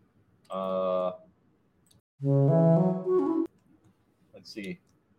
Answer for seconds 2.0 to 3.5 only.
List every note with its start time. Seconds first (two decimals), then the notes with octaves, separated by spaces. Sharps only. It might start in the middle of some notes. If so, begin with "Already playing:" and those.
2.21 C#3
2.48 E3
2.77 F#3
3.05 F#4
3.19 C#4
3.27 E4